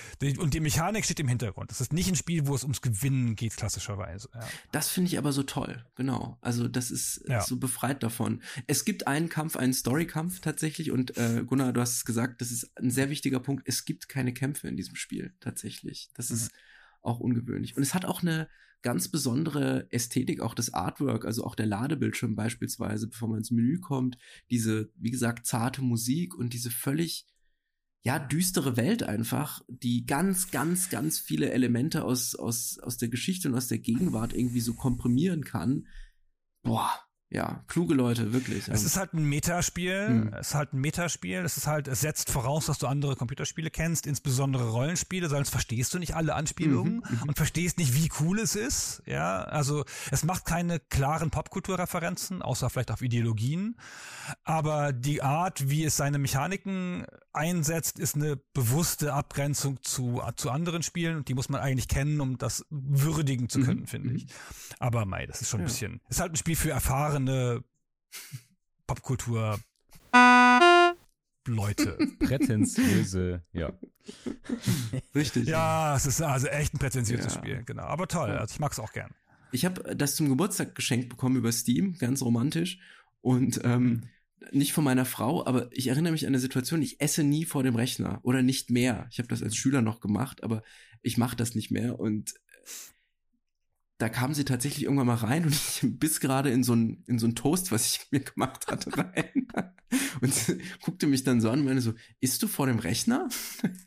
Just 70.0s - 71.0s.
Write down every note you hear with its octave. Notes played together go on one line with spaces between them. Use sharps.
B3
F4